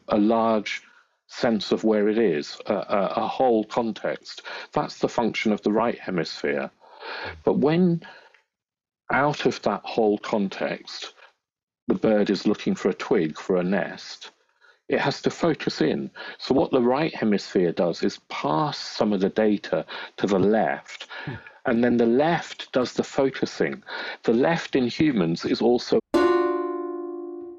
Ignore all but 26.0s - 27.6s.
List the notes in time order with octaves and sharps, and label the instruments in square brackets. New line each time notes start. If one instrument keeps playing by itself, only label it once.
[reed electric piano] D4 [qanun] F4 F#4